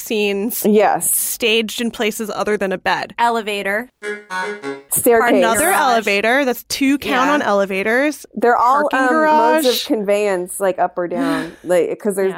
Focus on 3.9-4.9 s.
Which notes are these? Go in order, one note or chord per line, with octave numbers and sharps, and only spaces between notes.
G#3
F#3
G#3
C#3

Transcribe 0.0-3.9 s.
scenes Yes. staged in places other than a bed. Elevator.